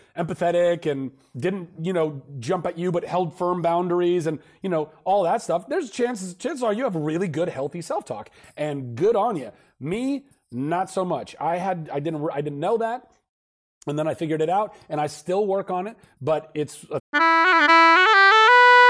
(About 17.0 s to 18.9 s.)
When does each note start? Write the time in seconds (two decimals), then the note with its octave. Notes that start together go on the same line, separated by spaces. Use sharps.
17.14 D4
17.19 E4
17.45 F#4
17.53 E4
17.60 D4
17.68 E4
17.97 F#4
18.06 A4
18.14 G4
18.31 A4
18.49 B4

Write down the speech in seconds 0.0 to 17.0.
empathetic and didn't, you know, jump at you but held firm boundaries and, you know, all that stuff, there's chances chances are you have really good healthy self-talk and good on you. Me, not so much. I had I didn't I didn't know that. And then I figured it out and I still work on it, but it's a